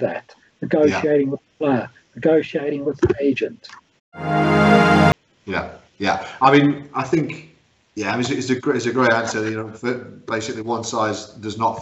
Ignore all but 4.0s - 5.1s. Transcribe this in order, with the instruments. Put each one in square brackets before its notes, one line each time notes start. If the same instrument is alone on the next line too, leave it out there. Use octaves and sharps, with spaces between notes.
[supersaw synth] F2 D#3 G#3 F5